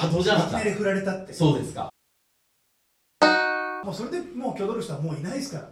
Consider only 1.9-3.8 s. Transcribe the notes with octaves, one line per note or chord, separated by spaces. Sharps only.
D#4 F#4